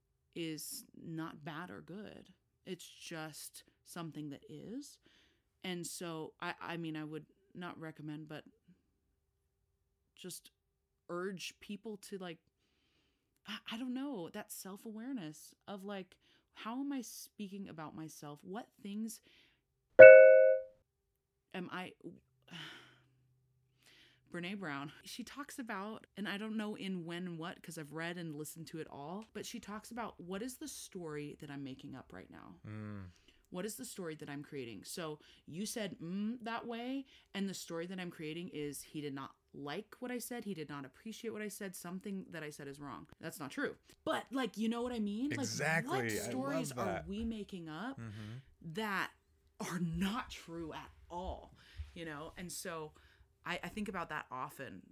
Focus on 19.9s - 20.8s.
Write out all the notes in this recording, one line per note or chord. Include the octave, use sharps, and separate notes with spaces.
C5 D#5 F#6 C#7 E7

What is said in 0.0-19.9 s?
is not bad or good. It's just something that is. And so I I mean I would not recommend but just urge people to like I, I don't know that self-awareness of like how am i speaking about myself what things